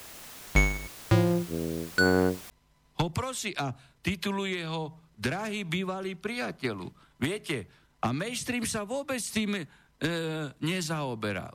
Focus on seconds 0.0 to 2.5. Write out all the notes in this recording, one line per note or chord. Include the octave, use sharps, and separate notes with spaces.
G1 C#7
A2 F3
E2
F#2 F#6